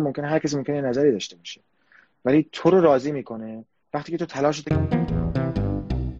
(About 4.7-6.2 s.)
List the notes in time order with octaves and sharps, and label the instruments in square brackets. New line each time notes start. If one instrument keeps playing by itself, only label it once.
[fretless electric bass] F2 C3 D#3
E3 F3 A#3 B3
D1 A1 E2
C3 E3
G1 G2
B1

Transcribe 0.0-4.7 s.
ممکنه هر کسی ممکنه نظری داشته باشه. ولی تو رو راضی می‌کنه وقتی که تو تلاشتو